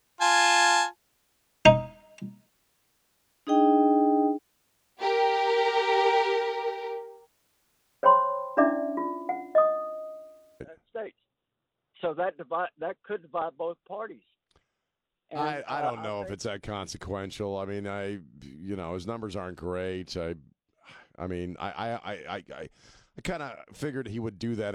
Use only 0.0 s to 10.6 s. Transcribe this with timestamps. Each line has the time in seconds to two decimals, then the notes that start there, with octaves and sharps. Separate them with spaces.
0.21 F4 G#5 A5
1.66 D#4
3.47 D4 D#4 G#4 D#5 G5
5.00 G4 A#4
8.03 C5 C#5 G5 B5 C6
8.57 C#4 D4 E4 D5 E5 D6
8.97 F4
9.29 F#5
9.55 D#5 D#6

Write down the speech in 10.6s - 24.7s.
of the United States. So that divide that could divide both parties. And, I, I don't uh, know if it's that consequential. I mean, I you know his numbers aren't great. I I mean, I I I I, I, I kind of figured he would do that